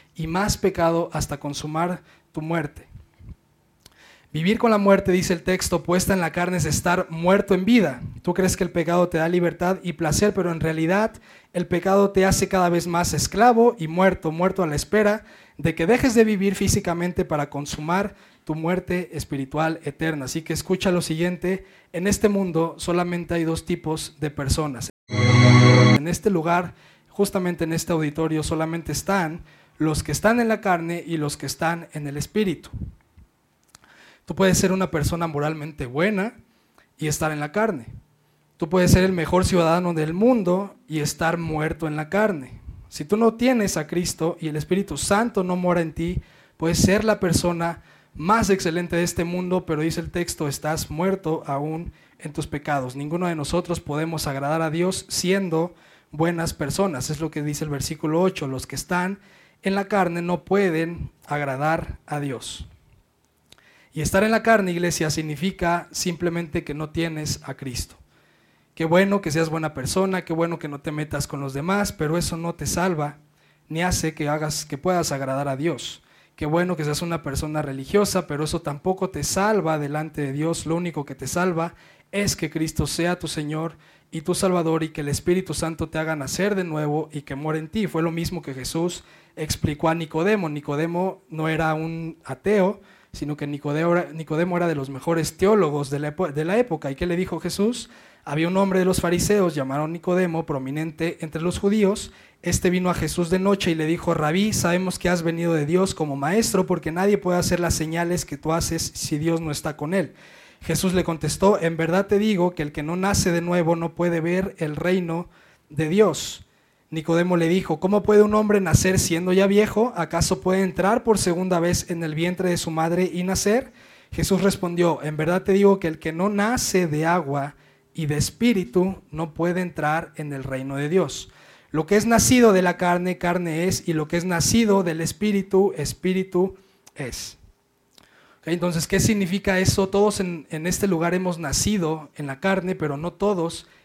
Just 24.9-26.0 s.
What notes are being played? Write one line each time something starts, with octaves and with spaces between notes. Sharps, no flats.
G#2 B2 C#6 B6 C7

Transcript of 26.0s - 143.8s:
En este lugar, justamente en este auditorio, solamente están los que están en la carne y los que están en el espíritu. Tú puedes ser una persona moralmente buena y estar en la carne. Tú puedes ser el mejor ciudadano del mundo y estar muerto en la carne. Si tú no tienes a Cristo y el Espíritu Santo no mora en ti, puedes ser la persona más excelente de este mundo, pero dice el texto, estás muerto aún en tus pecados. Ninguno de nosotros podemos agradar a Dios siendo buenas personas. Es lo que dice el versículo 8. Los que están en la carne no pueden agradar a Dios. Y estar en la carne, iglesia, significa simplemente que no tienes a Cristo. Qué bueno que seas buena persona, qué bueno que no te metas con los demás, pero eso no te salva ni hace que hagas que puedas agradar a Dios. Qué bueno que seas una persona religiosa, pero eso tampoco te salva delante de Dios. Lo único que te salva es que Cristo sea tu Señor y tu Salvador y que el Espíritu Santo te haga nacer de nuevo y que muera en ti. Fue lo mismo que Jesús explicó a Nicodemo. Nicodemo no era un ateo, sino que Nicodemo era de los mejores teólogos de la, época. ¿Y qué le dijo Jesús? Había un hombre de los fariseos llamado Nicodemo, prominente entre los judíos. Este vino a Jesús de noche y le dijo, Rabí, sabemos que has venido de Dios como maestro, porque nadie puede hacer las señales que tú haces si Dios no está con él. Jesús le contestó, en verdad te digo que el que no nace de nuevo no puede ver el reino de Dios. Nicodemo le dijo, ¿cómo puede un hombre nacer siendo ya viejo? ¿Acaso puede entrar por segunda vez en el vientre de su madre y nacer? Jesús respondió, en verdad te digo que el que no nace de agua y de espíritu no puede entrar en el reino de Dios. Lo que es nacido de la carne, carne es, y lo que es nacido del espíritu, espíritu es. Entonces, ¿qué significa eso? Todos en, este lugar hemos nacido en la carne, pero no todos